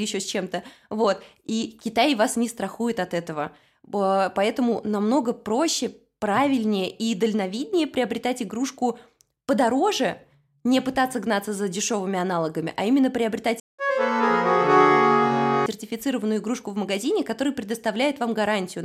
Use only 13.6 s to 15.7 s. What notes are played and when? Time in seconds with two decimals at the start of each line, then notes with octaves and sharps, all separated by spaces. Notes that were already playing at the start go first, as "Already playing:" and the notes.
13.80 C#5
13.89 C5
13.98 A#3 A4 B4
14.21 G#4 A#4
14.29 F3
14.44 F#4 G#4
14.58 D3 A4
14.67 F#4 G#4
14.90 A#3
15.22 C#3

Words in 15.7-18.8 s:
сертифицированную игрушку в магазине, который предоставляет вам гарантию